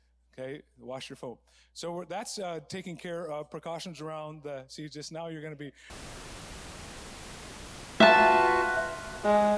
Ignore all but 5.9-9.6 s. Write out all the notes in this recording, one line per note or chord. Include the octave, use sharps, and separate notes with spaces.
F4 F#4 B4 E5 A5
G#3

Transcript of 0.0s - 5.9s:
Okay, wash your phone. So that's uh, taking care of precautions around the. See, just now you're going to be